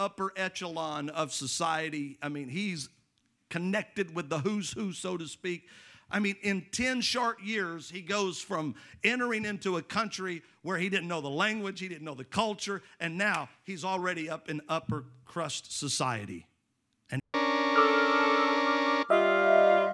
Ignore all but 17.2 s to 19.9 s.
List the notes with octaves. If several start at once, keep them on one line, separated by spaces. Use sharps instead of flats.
C#4 D4 A#4
A4 D6 F6
G3 F4 D#5 E5